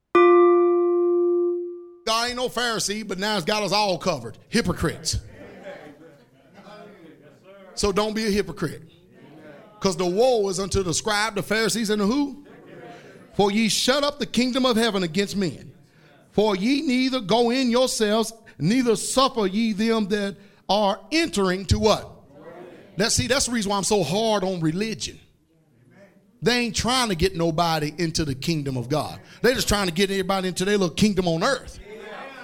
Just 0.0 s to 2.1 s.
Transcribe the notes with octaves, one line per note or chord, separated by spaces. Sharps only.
F4 D6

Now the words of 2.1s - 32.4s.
God ain't no Pharisee, but now it's got us all covered. Hypocrites. So don't be a hypocrite. Because the woe is unto the scribe, the Pharisees, and the who? For ye shut up the kingdom of heaven against men. For ye neither go in yourselves, neither suffer ye them that are entering to what? That see, that's the reason why I'm so hard on religion. They ain't trying to get nobody into the kingdom of God. They're just trying to get everybody into their little kingdom on earth.